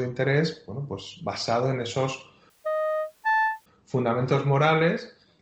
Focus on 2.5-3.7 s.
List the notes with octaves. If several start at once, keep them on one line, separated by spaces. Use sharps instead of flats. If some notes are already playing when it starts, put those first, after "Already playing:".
D#5
A5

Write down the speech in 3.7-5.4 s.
fundamentos morales